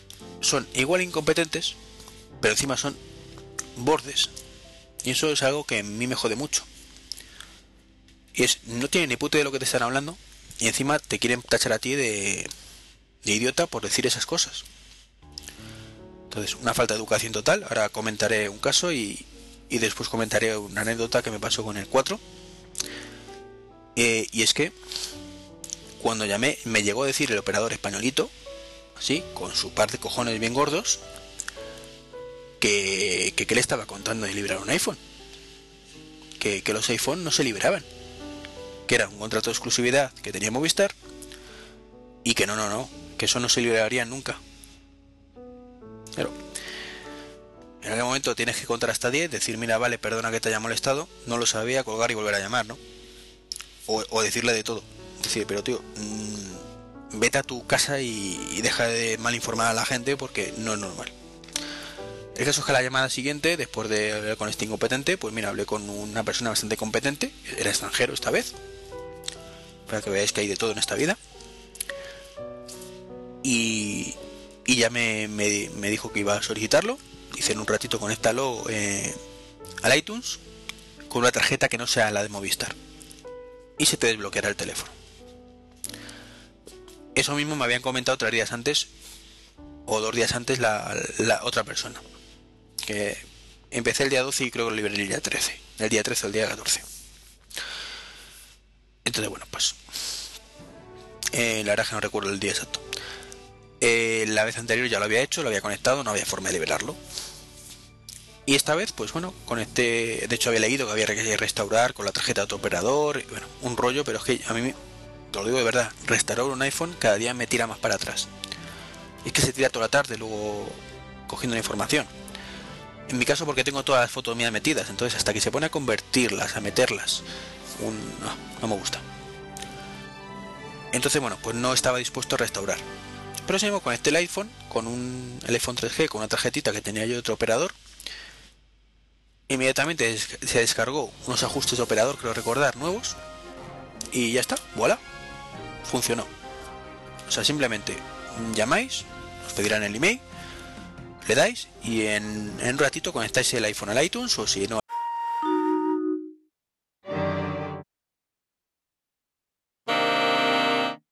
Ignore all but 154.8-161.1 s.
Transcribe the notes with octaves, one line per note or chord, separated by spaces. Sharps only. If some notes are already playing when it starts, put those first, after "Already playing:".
A#5
D#4 F#4
F#2 D3 D#3 G4 D5
C3 D#3 A#3 C4 D4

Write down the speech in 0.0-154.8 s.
son igual incompetentes, pero encima son bordes. Y eso es algo que a mí me jode mucho. Y es, no tienen ni puta de lo que te están hablando, y encima te quieren tachar a ti de, idiota por decir esas cosas. Entonces, una falta de educación total. Ahora comentaré un caso y, después comentaré una anécdota que me pasó con el 4. Eh, y es que cuando llamé me llegó a decir el operador españolito, así, con su par de cojones bien gordos, que, que, le estaba contando de liberar un iPhone. Que, que los iPhone no se liberaban que era un contrato de exclusividad que tenía Movistar y que no, no, no, que eso no se liberaría nunca. Pero en aquel momento tienes que contar hasta 10, decir, mira, vale, perdona que te haya molestado, no lo sabía, colgar y volver a llamar, ¿no? O, decirle de todo. Decir, pero tío, mmm, vete a tu casa y, deja de mal informar a la gente porque no es normal. El caso es que la llamada siguiente, después de hablar con este incompetente, pues mira, hablé con una persona bastante competente, era extranjero esta vez, para que veáis que hay de todo en esta vida. Y, y ya me, me, dijo que iba a solicitarlo. Dice en un ratito conéctalo eh, al iTunes con una tarjeta que no sea la de Movistar. Y se te desbloqueará el teléfono. Eso mismo me habían comentado tres días antes o dos días antes la, la otra persona. Que empecé el día 12 y creo que lo liberé el día 13. El día 13 o el día 14. Entonces, bueno, pues. Eh, la verdad que no recuerdo el día exacto. Eh, la vez anterior ya lo había hecho, lo había conectado, no había forma de liberarlo. Y esta vez, pues bueno, conecté. De hecho, había leído que había que restaurar con la tarjeta de otro operador. Bueno, un rollo, pero es que a mí, te lo digo de verdad, restaurar un iPhone cada día me tira más para atrás. es que se tira toda la tarde luego cogiendo la información. En mi caso, porque tengo todas las fotos mías metidas, entonces hasta que se pone a convertirlas, a meterlas, no, me gusta. Entonces, bueno, pues no estaba dispuesto a restaurar. Pero con este el iPhone, con un iPhone 3G, con una tarjetita que tenía yo de otro operador, Inmediatamente se descargó unos ajustes de operador, creo recordar, nuevos. Y ya está, voilà. Funcionó. O sea, simplemente llamáis, os pedirán el email, le dais y en, en un ratito conectáis el iPhone al iTunes o si no